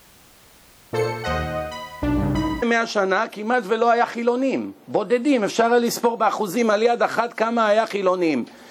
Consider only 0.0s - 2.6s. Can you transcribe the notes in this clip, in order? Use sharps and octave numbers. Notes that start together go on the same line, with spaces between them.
A#2 A4 C5 C#7
D#2 C5 D#5 F#5
B5
B1 D4
G2 C#3
A1 D#4 B5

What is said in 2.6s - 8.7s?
מאה שנה, כמעט ולא היה חילונים. בודדים, אפשר היה לספור באחוזים על יד אחת כמה היה חילונים.